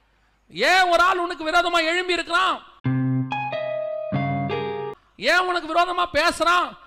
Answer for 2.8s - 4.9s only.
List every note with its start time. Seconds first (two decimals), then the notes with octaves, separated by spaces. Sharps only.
2.86 C3
3.32 G#5
3.52 D#5 E5
4.12 G2 C#3 F5
4.50 G4 G#4 A#4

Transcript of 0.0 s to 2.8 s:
ஏன் ஒரு ஆள் உனக்கு விரோதமா எழும்பி இருக்கிறான்?